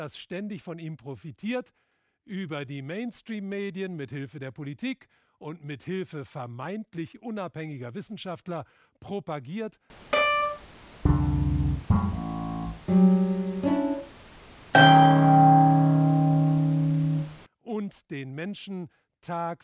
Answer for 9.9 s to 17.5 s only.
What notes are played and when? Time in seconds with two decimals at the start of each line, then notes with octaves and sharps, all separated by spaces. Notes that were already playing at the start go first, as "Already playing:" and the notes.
10.13 D5
11.05 C2 F2 D3 D4
11.90 F2 A2 G3 G#3
12.12 A1
12.88 F#3 G3
13.63 C#4 D4 E4
14.75 D#3 C#4 G5